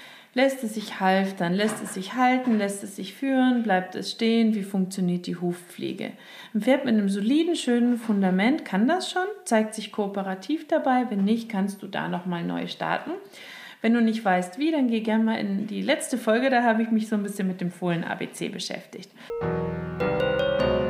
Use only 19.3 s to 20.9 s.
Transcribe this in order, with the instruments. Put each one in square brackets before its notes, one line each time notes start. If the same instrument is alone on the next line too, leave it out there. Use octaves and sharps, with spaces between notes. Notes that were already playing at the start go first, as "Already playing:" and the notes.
Already playing: [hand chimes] A#4
[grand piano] E2 B2 F#3
[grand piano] C2 C3 D#3 [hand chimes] B4
[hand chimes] C5
C#5
[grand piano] C#2 B2 F#3 [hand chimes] C5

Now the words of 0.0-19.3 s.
Lässt es sich halftern, lässt es sich halten, lässt es sich führen, bleibt es stehen, wie funktioniert die Hufpflege? Ein Pferd mit einem soliden, schönen Fundament kann das schon, zeigt sich kooperativ dabei, wenn nicht, kannst du da nochmal neu starten. Wenn du nicht weißt, wie, dann geh gerne mal in die letzte Folge, da habe ich mich so ein bisschen mit dem Fohlen ABC beschäftigt.